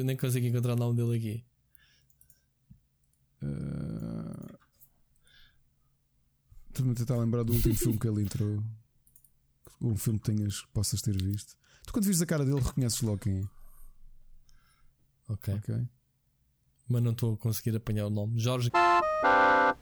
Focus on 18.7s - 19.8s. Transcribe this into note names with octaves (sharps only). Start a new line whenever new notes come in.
F4 A5 C6 E6
D#5
C4 D4 G4 B4 F5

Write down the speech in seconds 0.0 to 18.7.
nem consigo encontrar o nome dele aqui. Uh, Estou-me a tentar lembrar do último filme que ele entrou. Um filme que tenhas, possas ter visto. Tu, quando vires a cara dele, reconheces logo quem é. Ok. Ok. Mas não estou a conseguir apanhar o nome. Jorge